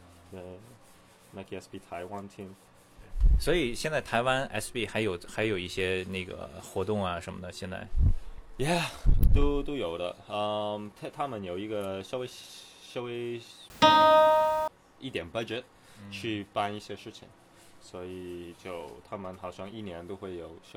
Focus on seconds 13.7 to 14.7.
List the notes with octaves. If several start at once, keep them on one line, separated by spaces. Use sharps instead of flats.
D#4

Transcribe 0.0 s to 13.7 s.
呃，Nike SB 台湾 team，所以现在台湾 SB 还有还有一些那个活动啊什么的，现在。Yeah，都都有的。嗯，他他们有一个稍微稍微